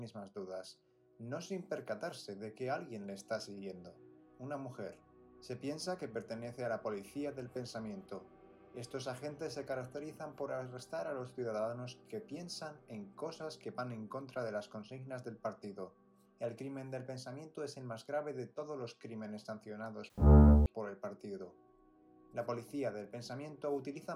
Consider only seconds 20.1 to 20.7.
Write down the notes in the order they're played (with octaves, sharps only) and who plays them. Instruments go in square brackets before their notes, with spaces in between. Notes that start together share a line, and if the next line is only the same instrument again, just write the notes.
[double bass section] D2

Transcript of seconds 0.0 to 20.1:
mismas dudas, no sin percatarse de que alguien le está siguiendo. Una mujer. Se piensa que pertenece a la policía del pensamiento. Estos agentes se caracterizan por arrestar a los ciudadanos que piensan en cosas que van en contra de las consignas del partido. El crimen del pensamiento es el más grave de todos los crímenes sancionados